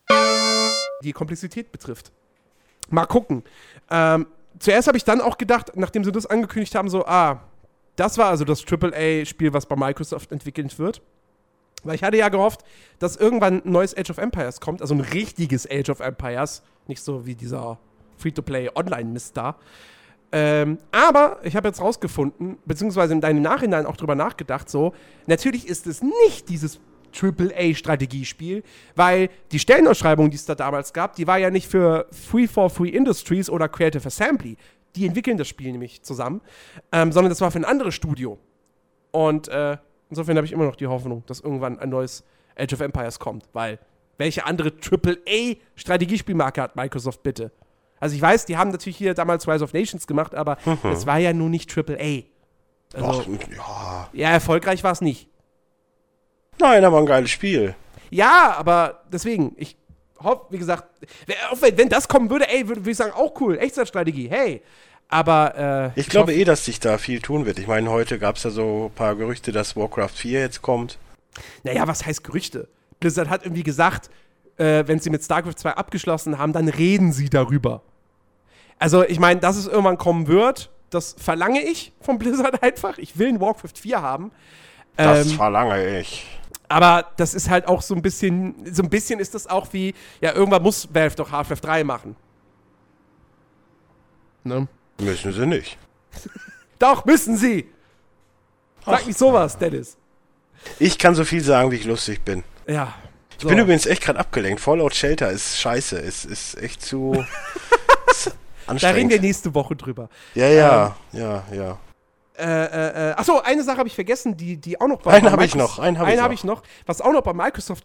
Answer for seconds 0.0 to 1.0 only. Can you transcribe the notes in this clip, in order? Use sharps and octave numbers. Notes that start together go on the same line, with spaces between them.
A3 C#5 F5 D6 C#7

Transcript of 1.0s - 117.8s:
die Komplexität betrifft. Mal gucken. Ähm, zuerst habe ich dann auch gedacht, nachdem sie das angekündigt haben, so, ah, das war also das AAA-Spiel, was bei Microsoft entwickelt wird. Weil ich hatte ja gehofft, dass irgendwann ein neues Age of Empires kommt, also ein richtiges Age of Empires, nicht so wie dieser Free-to-Play-Online-Mist da. Ähm, aber ich habe jetzt rausgefunden, beziehungsweise in deinem Nachhinein auch drüber nachgedacht, so, natürlich ist es nicht dieses AAA-Strategiespiel, weil die Stellenausschreibung, die es da damals gab, die war ja nicht für Free for Free Industries oder Creative Assembly. Die entwickeln das Spiel nämlich zusammen, ähm, sondern das war für ein anderes Studio. Und äh, insofern habe ich immer noch die Hoffnung, dass irgendwann ein neues Age of Empires kommt, weil welche andere AAA-Strategiespielmarke hat Microsoft bitte? Also ich weiß, die haben natürlich hier damals Rise of Nations gemacht, aber es war ja nur nicht AAA. Also, Ach, ja. ja, erfolgreich war es nicht. Nein, aber ein geiles Spiel. Ja, aber deswegen, ich hoffe, wie gesagt, wenn, das kommen würde, ey, würde würd ich sagen, auch cool, Echtzeitstrategie, hey. Aber äh, Ich glaube eh, dass sich da viel tun wird. Ich meine, heute gab es ja so ein paar Gerüchte, dass Warcraft 4 jetzt kommt. Naja, was heißt Gerüchte? Blizzard hat irgendwie gesagt, äh, wenn sie mit StarCraft 2 abgeschlossen haben, dann reden sie darüber. Also, ich meine, dass es irgendwann kommen wird, das verlange ich von Blizzard einfach. Ich will ein Warcraft 4 haben. Das Ähm, verlange ich. Aber das ist halt auch so ein bisschen, so ein bisschen ist das auch wie, ja, irgendwann muss Valve doch Half-Life 3 machen. Ne? Müssen sie nicht. Doch, müssen sie! Sag Ach. nicht sowas, Dennis. Ich kann so viel sagen, wie ich lustig bin. Ja. Ich bin übrigens echt gerade abgelenkt. Fallout Shelter ist scheiße. Ist, ist echt zu ist Da reden anstrengend. wir nächste Woche drüber. ja, ja, ja, ja. Äh, äh, äh, achso, eine Sache habe ich vergessen, die, die auch noch bei Einen habe ich noch, einen habe ich hab noch. ich noch. Was auch noch bei Microsoft